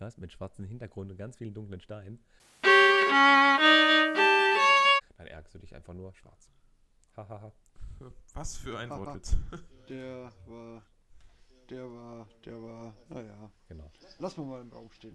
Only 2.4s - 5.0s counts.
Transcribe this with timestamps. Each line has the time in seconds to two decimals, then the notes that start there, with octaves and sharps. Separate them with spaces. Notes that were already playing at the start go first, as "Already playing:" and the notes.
2.63 G4 C#5
3.09 C#4
3.60 D#4 D5
4.14 G4 A5
4.58 C#5